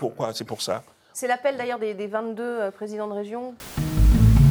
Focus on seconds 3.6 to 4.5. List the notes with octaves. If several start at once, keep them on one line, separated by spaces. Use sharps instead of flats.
D#3
G#1
A1 A3
C#3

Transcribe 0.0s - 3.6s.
Pourquoi? C'est pour ça. C'est l'appel d'ailleurs des, 22 euh, présidents de région.